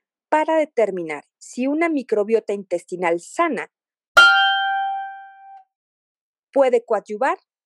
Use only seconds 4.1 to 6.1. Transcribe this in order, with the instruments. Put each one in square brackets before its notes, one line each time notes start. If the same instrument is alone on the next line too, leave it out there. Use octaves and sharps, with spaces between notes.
[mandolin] G5 F6